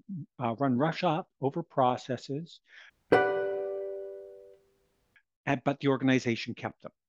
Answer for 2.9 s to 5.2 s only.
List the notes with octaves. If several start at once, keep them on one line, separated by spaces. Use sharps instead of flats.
G4 B4 D5 F#5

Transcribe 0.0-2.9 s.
uh, run rush up over processes,